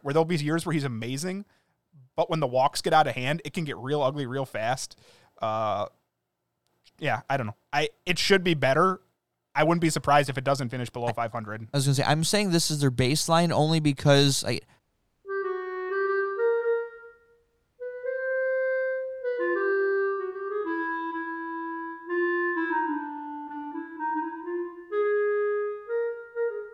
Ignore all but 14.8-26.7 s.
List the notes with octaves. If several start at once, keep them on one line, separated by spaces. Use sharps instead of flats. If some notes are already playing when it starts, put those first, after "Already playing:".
G4
F#4
G4
G4
A#4
A#4
B4
C5
B4
F4
G4
F#4
G4
G#4
E4
E4
F4
E4
D#4
D4
D4
E4
D#4
D#4
E4
F4
G#4
A#4
A#4
G#4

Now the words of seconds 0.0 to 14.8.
Where there'll be years where he's amazing, but when the walks get out of hand, it can get real ugly real fast. Uh, yeah, I don't know. I it should be better. I wouldn't be surprised if it doesn't finish below 500. I was gonna say I'm saying this is their baseline only because like,